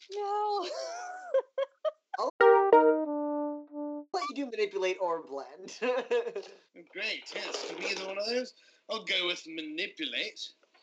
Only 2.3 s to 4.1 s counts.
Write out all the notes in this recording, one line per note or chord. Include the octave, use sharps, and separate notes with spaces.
G4 A#4
D#4 A#4
D4
D4